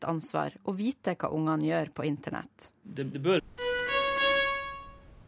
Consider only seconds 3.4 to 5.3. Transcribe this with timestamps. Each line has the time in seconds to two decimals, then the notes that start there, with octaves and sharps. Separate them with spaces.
3.59 B4
3.88 C#5
4.18 C#5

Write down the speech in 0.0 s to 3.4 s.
ansvar og vite hva ungene gjør på internett. Det, det bør